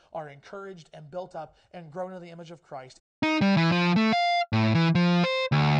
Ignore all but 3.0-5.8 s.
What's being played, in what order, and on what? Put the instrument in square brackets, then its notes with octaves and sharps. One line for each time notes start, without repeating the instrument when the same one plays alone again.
[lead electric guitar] D#4
G3
E3
F3
A3
F5
A2
E3
F3
C5
D2